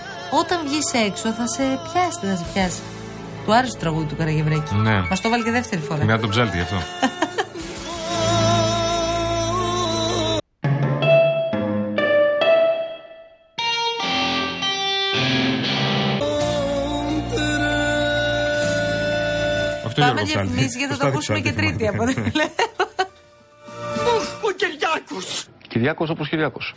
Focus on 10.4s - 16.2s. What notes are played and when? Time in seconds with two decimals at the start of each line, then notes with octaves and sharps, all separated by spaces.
10.64 C#3
10.82 D2
11.02 E5
11.53 G#2
11.98 D5
12.41 E5
13.59 A#4
14.00 F2 G4
14.63 G4
15.14 A2 C3
15.63 C#2 G3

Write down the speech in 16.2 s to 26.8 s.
Όχι το Πάμε Γιώργο Ψάλτη. διαφημίσεις γιατί θα το Κωστάδη ακούσουμε και Ψάλτη, τρίτη από ό,τι βλέπω. Ο Κυριάκος. Κυριάκος όπως Κυριάκος.